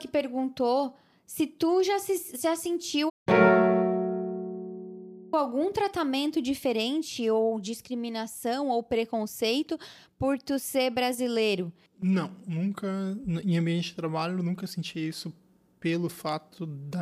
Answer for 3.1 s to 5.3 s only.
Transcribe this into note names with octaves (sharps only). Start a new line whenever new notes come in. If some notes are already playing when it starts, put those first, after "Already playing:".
F#3 A3 A#4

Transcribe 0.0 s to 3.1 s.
que perguntou se tu já, se, já sentiu